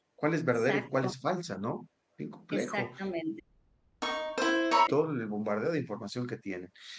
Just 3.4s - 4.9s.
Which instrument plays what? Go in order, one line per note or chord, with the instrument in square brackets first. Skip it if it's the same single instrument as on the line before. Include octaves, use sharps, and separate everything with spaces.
[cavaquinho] D#4 C#6
E4 C5
[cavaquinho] C#5 E5 B5 [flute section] A#5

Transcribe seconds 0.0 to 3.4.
cuál es verdadera y cuál es falsa, ¿no? Bien complejo. Exactamente.